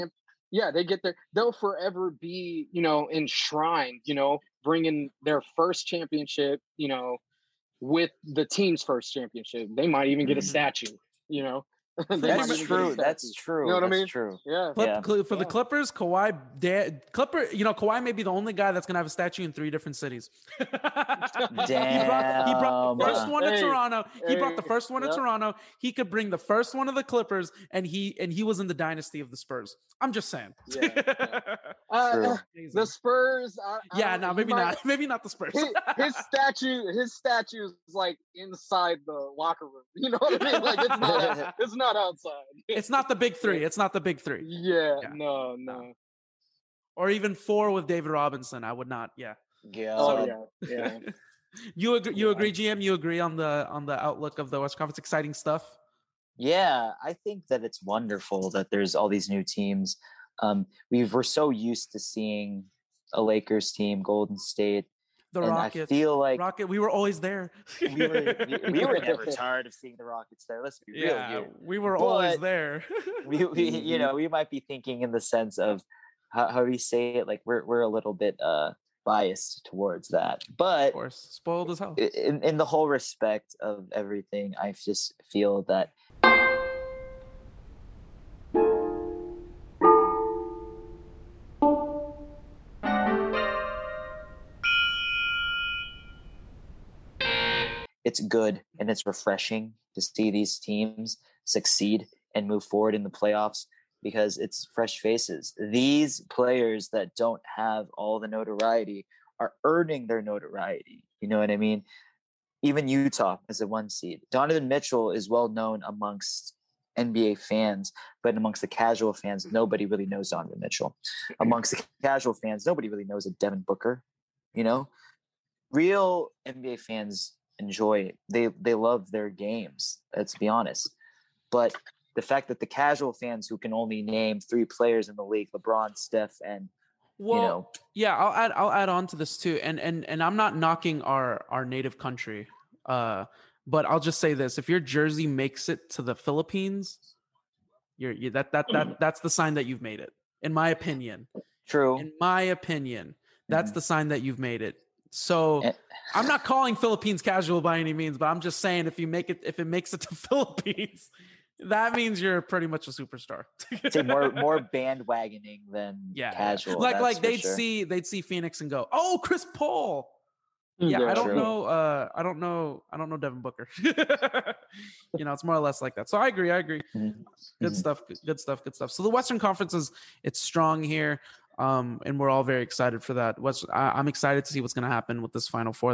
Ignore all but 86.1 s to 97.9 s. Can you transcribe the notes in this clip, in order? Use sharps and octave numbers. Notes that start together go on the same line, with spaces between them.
C5
D#4 F4 A4 G#5 A5
E4 F4 A4 G5 A5
D4
G#3 C4 D4 F#5 A#6
A3 G4
C5 D5 D#5 C6 F6 A#6
F6 D7 D#7 F#7
A#4 C5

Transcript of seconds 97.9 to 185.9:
it's good and it's refreshing to see these teams succeed and move forward in the playoffs because it's fresh faces. These players that don't have all the notoriety are earning their notoriety. You know what I mean? Even Utah as a one seed. Donovan Mitchell is well known amongst NBA fans, but amongst the casual fans, mm-hmm. nobody really knows Donovan Mitchell. Mm-hmm. Amongst the casual fans, nobody really knows a Devin Booker. You know, real NBA fans enjoy it. They they love their games. Let's be honest. But the fact that the casual fans who can only name three players in the league, LeBron, Steph, and well, you know, yeah, I'll add I'll add on to this too, and and and I'm not knocking our our native country, uh, but I'll just say this: if your jersey makes it to the Philippines, you're you, that that that that's the sign that you've made it, in my opinion. True. In my opinion, that's mm-hmm. the sign that you've made it. So eh. I'm not calling Philippines casual by any means, but I'm just saying if you make it if it makes it to Philippines, that means you're pretty much a superstar. it's more more bandwagoning than yeah, casual. Like like they'd sure. see they'd see Phoenix and go, "Oh, Chris Paul." Yeah, yeah I don't true. know. Uh, I don't know. I don't know Devin Booker. you know, it's more or less like that. So I agree. I agree. Mm-hmm. Good mm-hmm. stuff. Good stuff. Good stuff. So the Western Conference is it's strong here. Um, and we're all very excited for that. What's I, am excited to see what's going to happen with this Final Four.